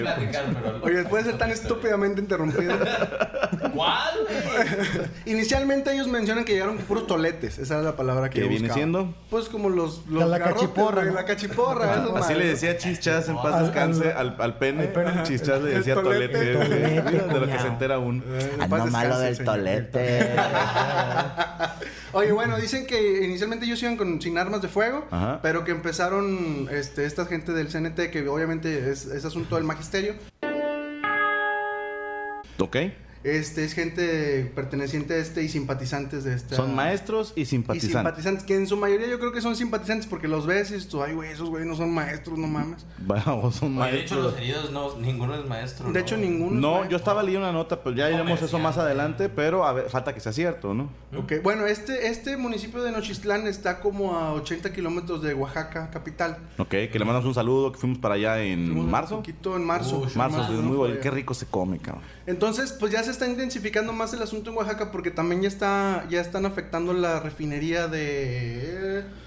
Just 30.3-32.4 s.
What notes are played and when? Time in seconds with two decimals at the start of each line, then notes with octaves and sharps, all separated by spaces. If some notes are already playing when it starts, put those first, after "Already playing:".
30.43 D4
31.04 G#4